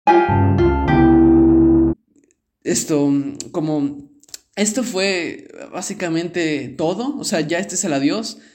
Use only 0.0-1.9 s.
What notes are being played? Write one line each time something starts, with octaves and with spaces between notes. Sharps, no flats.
F4 G4 G#5
G2 C#3 A5
C#2 C#3 F4
C#2 D3 B3 E4 G4